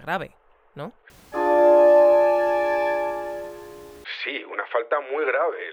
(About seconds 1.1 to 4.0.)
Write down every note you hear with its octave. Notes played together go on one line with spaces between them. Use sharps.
D4 F4 G#4 D5 G#5 A5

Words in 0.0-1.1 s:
grave. ¿No?